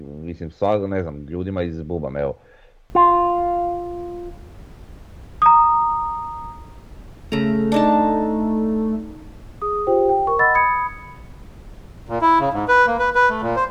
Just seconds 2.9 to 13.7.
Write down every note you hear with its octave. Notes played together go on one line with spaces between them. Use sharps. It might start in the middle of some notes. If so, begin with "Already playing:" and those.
F4
A#5 D#6
C#3 A3 A#5
D4 D#4 A5
G#4 D#6
F4 G4 C5 G5
G5
A#4 C#6
D#5 F#5 B5 E6 A6
B5 D#6 G#6 C#7
A#2
E4
C#3
G#2
B4
A#3
B4
B4
A3
A#2
C5